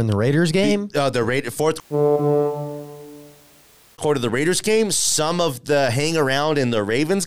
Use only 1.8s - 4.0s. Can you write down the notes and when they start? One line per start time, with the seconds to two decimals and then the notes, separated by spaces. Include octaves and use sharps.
1.92 D3
2.19 D3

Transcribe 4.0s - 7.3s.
quarter of the Raiders game, some of the hang around in the Ravens